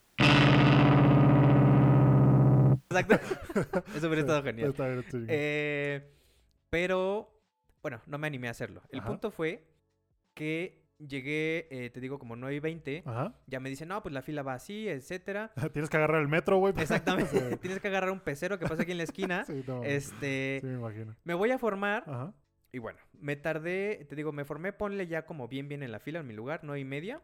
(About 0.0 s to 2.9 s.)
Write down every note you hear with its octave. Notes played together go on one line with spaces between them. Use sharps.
C2 D3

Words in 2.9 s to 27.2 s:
exacto. Eso hubiera estado genial. Está bien, está bien. Eh, pero, bueno, no me animé a hacerlo. El Ajá. punto fue que llegué, eh, te digo, como 9 y 20. Ajá. Ya me dicen, no, pues la fila va así, etcétera. Tienes que agarrar el metro, güey. Exactamente. Tienes que agarrar un pecero que pasa aquí en la esquina. Sí, no, Este, sí, me imagino. me voy a formar Ajá. y bueno, me tardé, te digo, me formé, ponle ya como bien bien en la fila, en mi lugar, nueve y media.